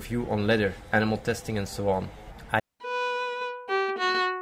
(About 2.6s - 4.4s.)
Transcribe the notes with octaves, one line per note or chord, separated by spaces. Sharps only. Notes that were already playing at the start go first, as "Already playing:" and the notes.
B4
G4
F#4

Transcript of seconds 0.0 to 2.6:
view on leather, animal testing and so on. I